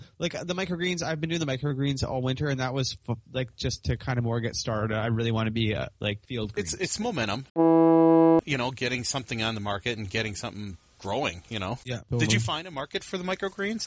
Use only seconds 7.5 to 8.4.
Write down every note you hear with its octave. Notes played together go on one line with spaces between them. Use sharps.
E3